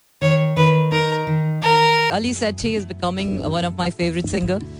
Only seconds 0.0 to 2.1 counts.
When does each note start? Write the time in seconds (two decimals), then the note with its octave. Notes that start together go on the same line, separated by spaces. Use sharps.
0.22 D#3 C#5
0.57 D#3 B4
0.92 D#4 A#4
1.27 D#3
1.62 D#3 A#4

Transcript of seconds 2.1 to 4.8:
Ali Sethi is becoming one of my favorite singer